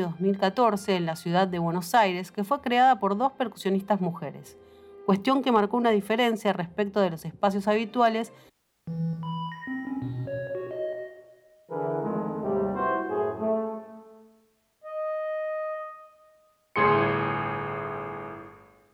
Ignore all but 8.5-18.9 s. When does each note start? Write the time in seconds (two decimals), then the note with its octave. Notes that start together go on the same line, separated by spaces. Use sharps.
8.87 E3
9.23 B5
9.52 A#6
9.67 C4
9.87 C#4
10.02 B2
10.27 C#5
10.55 F#4
10.71 D#5
11.70 D3 E3 G#4 A#4 B4
12.02 F2 D#3 G#3 A3
12.42 G#1 D#2 C3 G3
12.74 E4 F#4 B4 C5
13.09 F#2 A2 G#4
13.39 A3
14.84 D#5
16.76 G1 A2 G#4 C6 C#7